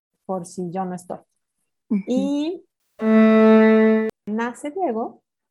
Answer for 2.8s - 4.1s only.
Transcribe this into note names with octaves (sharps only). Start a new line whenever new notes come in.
A3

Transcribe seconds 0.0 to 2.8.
por si yo no estoy. Y